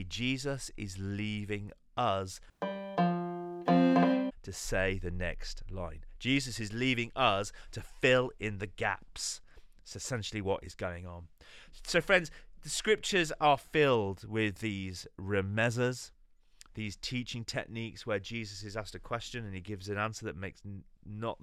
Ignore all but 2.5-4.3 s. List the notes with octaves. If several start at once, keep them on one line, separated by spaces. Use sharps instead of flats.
G3
F3
F3 C4
F3
G3